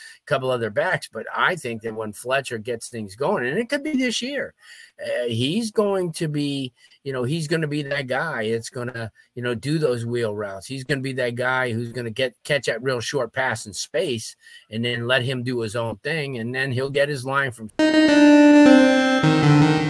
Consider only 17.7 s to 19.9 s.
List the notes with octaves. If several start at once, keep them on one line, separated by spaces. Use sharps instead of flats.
D#4
D#4
D4
D4
C4
D#3
D3
D#3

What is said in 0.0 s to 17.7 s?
couple other backs. But I think that when Fletcher gets things going, and it could be this year, uh, he's going to be, you know, he's going to be that guy. It's going to, you know, do those wheel routes. He's going to be that guy who's going to get catch that real short pass in space, and then let him do his own thing, and then he'll get his line from